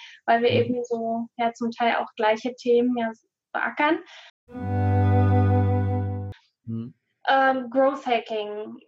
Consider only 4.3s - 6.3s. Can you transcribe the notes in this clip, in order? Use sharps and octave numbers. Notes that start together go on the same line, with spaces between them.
G2 B3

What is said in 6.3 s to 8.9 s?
Mhm. Ähm, Growth Hacking.